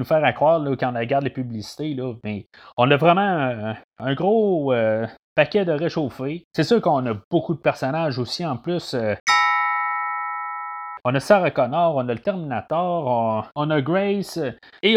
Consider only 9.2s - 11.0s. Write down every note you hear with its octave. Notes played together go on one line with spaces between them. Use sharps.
G#5 B5 E6 A#6 B6 C#7